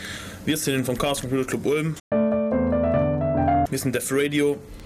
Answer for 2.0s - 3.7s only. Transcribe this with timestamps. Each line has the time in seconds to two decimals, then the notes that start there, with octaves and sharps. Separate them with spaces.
2.12 A3 D5
2.32 D5
2.52 E2 C5
2.72 D5
2.83 E5
2.93 D3 D5
3.21 E5
3.34 E1 G5
3.48 F5